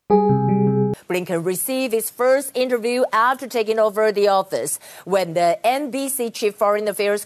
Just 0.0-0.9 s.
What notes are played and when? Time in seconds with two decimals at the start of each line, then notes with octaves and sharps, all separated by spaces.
0.10 G3 G#4
0.29 C3
0.49 G3
0.67 C3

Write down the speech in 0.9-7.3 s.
Blinken received his first interview after taking over the office when the NBC chief foreign affairs